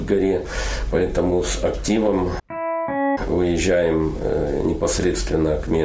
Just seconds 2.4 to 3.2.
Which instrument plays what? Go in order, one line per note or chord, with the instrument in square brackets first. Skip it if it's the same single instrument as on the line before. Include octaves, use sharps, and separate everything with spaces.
[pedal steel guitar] E4
C#4